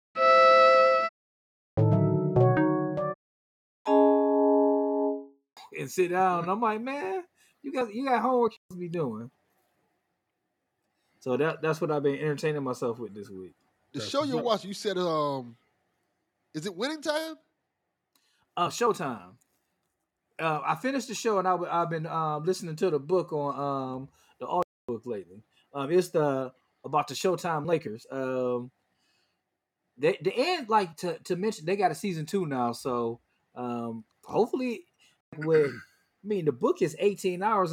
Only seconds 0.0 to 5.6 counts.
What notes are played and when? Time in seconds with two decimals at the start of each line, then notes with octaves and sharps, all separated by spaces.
0.19 C5 E5
1.77 A2 D#3 D#4 A4
1.92 D3 F#3 E5
2.36 B2 F#4 C#5
2.57 D#4
2.97 D5
3.86 C#4 G#4 D#5 G#5 A5 B5